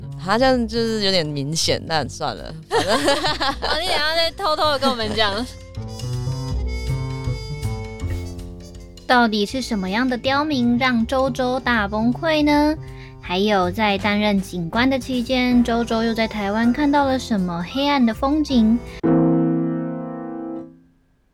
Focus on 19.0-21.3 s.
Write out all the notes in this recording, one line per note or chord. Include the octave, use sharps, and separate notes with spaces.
E3 A#3 C4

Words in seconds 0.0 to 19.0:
好像就是有点明显，但算了。反正你等下再偷偷的跟我们讲，到底是什么样的刁民让周周大崩溃呢？还有在担任警官的期间，周周又在台湾看到了什么黑暗的风景？